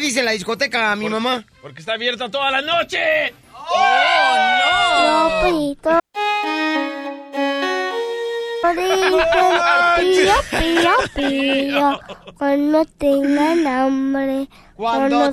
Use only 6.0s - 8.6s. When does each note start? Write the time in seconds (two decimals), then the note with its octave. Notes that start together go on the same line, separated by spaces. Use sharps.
6.16 G#4
6.45 D#4
6.75 C#4
7.33 C#4
7.63 F#4
7.93 A#4